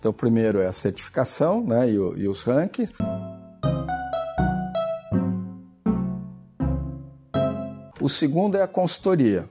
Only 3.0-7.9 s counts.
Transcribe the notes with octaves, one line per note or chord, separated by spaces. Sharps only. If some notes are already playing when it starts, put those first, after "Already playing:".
Already playing: G#2 F#3 A3 C4 E5
C#2 C#3 E3 C4 D#5
F#5
E5
C2 C3 D#3 F#3 F#5
E5
G#2 F#3 C4
C2 C3 F#3 A3
C#2 C#3 E3 C4
F#2 C#3 G#3 C4 E5